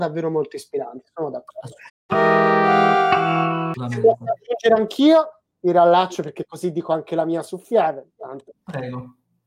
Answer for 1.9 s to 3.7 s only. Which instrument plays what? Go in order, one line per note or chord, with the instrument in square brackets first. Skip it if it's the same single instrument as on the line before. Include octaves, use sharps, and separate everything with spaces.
[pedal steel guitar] E3 G#3 [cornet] G4 [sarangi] A#4 [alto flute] E5
[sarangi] F5 [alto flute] F#5
[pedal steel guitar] E3 E4 F#4